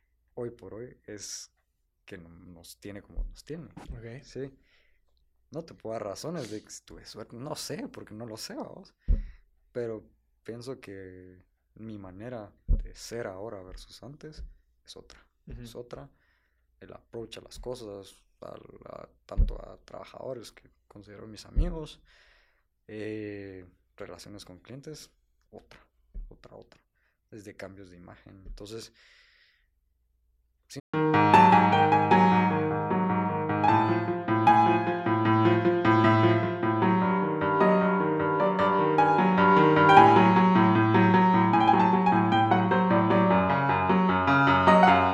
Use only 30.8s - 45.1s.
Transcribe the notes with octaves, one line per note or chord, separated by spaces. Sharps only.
D#3
G#2
F#3 A5
G#2 G#5
D#3 G5
G#2 G#5
F#3 G#5
G#2
D#3
G#2
F#3
G#2
D#3
G#2
G#5
A2 A5
F3
F3
A2
A2 G#5
F3
F3
A2
A2
F3
F3
A2
A2 E5
F3
F3
A2
F#3
G2
D#3
G2
F#3 D#5
G2
D#3
G2
F#3 D5
G2 D5
D#3
G2 G#5
F#3
G2
D#3
G2
G5
A2 G#5
F#3
F#3
A2
A2
F#3
F#3
A2
A2 G#5
G5
G#5
F#3
A5
F#3
G#5
A2
A2 G5
F#3 F#5
F#3 C5
A2 D5
F#3 D5
F#2
C#3
F#2
F#3
F#2
C#3
F#2
F#3 D#5
F#5
F#2 F5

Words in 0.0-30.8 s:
hoy por hoy es que nos tiene como nos tiene. Okay. Sí. No te puedo dar razones de que tuve suerte. No sé, porque no lo sé, vamos. Pero pienso que mi manera de ser ahora versus antes es otra. Es otra. El approach a las cosas, tanto a trabajadores que considero mis amigos, eh, relaciones con clientes, otra, otra, otra desde cambios de imagen. Entonces, si